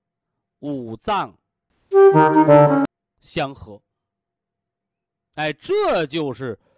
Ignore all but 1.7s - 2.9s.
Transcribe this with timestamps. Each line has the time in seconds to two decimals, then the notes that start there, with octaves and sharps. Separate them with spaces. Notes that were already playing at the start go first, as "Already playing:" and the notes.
1.93 G4
2.13 D#3
2.34 D#4
2.47 D3
2.68 C#4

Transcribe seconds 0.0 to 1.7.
五脏